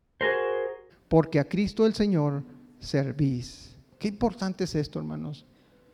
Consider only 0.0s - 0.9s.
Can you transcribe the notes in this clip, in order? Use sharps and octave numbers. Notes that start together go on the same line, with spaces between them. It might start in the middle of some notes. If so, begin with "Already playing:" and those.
F#4 G#4 A#4 C5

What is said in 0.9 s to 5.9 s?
porque a Cristo el Señor servís. Qué importante es esto, hermanos.